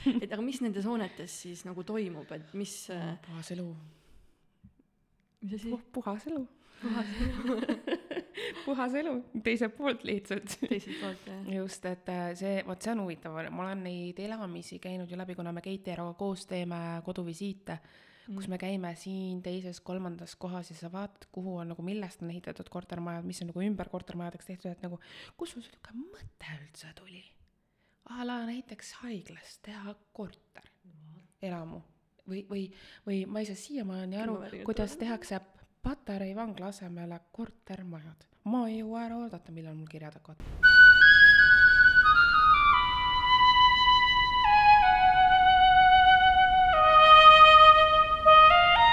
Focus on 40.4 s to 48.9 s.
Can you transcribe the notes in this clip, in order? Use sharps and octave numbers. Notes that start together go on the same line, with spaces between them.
F#6
G#6
F#6
D#6
F6
D#6
D6
B5
G#5
F#5
D#5
D#5
F5
A#5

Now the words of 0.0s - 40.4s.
et aga mis nendes hoonetes siis nagu toimub, et mis äh, puhas elu mis asi Puh,? puhas elu. puhas elu puhas elu, teiselt poolt lihtsalt. teiselt poolt jah. just, et äh, see, vot see on huvitav, ma olen neid elamisi käinud ju läbi, kuna me Keit Eeroga koos teeme koduvisiite mm., kus me käime siin teises-kolmandas kohas ja sa vaatad, kuhu on nagu, millest on ehitatud kortermajad, mis on nagu ümber kortermajadeks tehtud, et nagu kus sul sihuke mõte üldse tuli? a la näiteks haiglas teha korter, elamu või, või, või ma ei saa siiamaani aru, kuidas tehakse Patarei vangla asemele kortermajad. ma ei jõua ära oodata, millal mul kirjad hakkavad